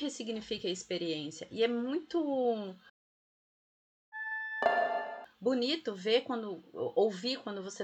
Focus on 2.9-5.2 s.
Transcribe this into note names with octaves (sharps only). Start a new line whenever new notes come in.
A5
D5 F5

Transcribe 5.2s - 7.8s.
bonito ver quando ouvir quando você